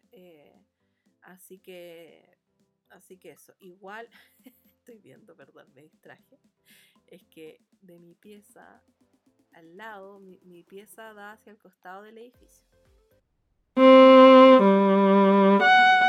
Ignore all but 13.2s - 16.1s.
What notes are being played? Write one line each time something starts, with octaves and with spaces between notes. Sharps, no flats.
C4
G3
F#5